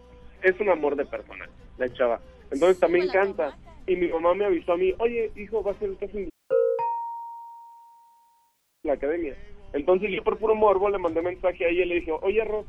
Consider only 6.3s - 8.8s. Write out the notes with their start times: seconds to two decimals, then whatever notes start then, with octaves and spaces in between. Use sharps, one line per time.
6.51 A#4 C5
6.79 A#5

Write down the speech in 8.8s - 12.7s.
la academia. Entonces yo por puro morbo le mandé mensaje a ella y le dije, oye, Arroz,